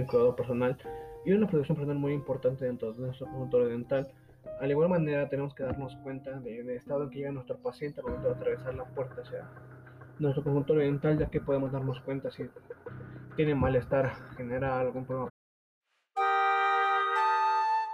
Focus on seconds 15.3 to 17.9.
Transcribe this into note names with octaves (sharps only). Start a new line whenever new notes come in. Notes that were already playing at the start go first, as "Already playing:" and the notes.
G4 A#4 G5 D#6
A5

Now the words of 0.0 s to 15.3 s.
y cuidado personal y una protección personal muy importante dentro de nuestro consultorio dental al igual manera tenemos que darnos cuenta del estado en que llega nuestro paciente al momento de atravesar la puerta hacia nuestro consultorio dental, ya que podemos darnos cuenta si tiene malestar, genera algún problema